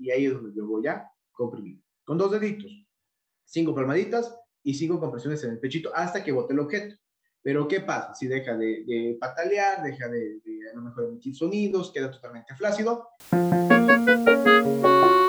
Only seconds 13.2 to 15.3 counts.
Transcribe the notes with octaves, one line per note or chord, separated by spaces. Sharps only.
F3
F3
A#3 C#5
A#3 C#5
A#3 B4
C#4 A#4
A#3 G#4
C#3
C#4 F#4
F4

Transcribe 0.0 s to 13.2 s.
y ahí es donde yo voy a comprimir. Con dos deditos, cinco palmaditas y cinco compresiones en el pechito hasta que bote el objeto. Pero ¿qué pasa? Si deja de, patalear, deja de, a lo mejor emitir sonidos, queda totalmente flácido,